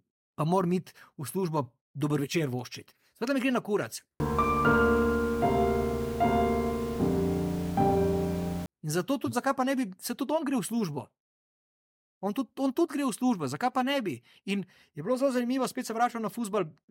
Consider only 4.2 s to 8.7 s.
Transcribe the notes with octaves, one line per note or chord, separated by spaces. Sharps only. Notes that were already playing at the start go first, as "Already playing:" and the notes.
Already playing: D2 D3 A#3
D6
D2 D3 A#3 F6
D2 C3 A#3 F5
D2 C3 A#3 F5
F2 D3 G3
F2 D3 G3 G5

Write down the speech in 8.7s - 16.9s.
In zato tudi, zakaj pa ne bi, se tudi on gre v službo. On tudi, on tudi gre v službo, zakaj pa ne bi? In je bilo zelo zanimivo, spet se vračam na futbol.